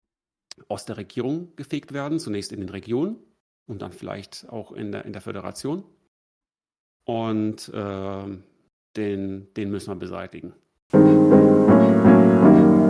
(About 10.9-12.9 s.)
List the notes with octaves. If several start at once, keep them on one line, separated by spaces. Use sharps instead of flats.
G2 D#3 G#3 C4 D#4
G2 D#3 G#3 C4 D#4
A2 F#3 A#3 C#4
A2 F#3 A#3 C#4
F#2 D#3 G3 A#3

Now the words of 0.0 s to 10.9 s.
aus der Regierung gefegt werden, zunächst in den Regionen und dann vielleicht auch in der, in der Föderation. Und äh, den, den müssen wir beseitigen.